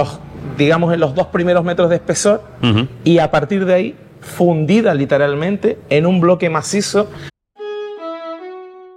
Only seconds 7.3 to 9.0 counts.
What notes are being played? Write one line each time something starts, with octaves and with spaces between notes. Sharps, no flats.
G#4
E4
F#4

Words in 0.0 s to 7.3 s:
los, digamos, en los dos primeros metros de espesor y a partir de ahí fundida literalmente en un bloque macizo